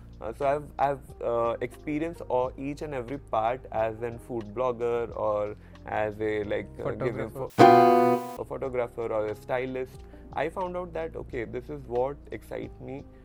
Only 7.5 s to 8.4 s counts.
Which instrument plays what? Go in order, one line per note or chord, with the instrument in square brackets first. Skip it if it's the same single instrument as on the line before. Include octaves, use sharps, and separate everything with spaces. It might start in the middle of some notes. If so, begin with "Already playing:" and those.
[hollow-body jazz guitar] B2 B3 F4 G5